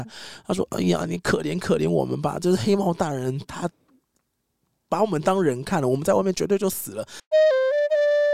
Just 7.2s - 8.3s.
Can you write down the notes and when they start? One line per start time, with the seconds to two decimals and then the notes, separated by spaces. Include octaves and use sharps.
7.32 D#5
7.51 C5
7.71 D5
7.90 D#5
7.95 D5